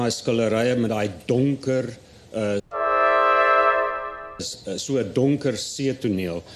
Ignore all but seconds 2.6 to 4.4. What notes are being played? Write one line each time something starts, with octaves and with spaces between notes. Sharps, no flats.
E4 G#4 A#4 C5 D5 E5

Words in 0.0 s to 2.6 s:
daai skilderye met daai donker uh,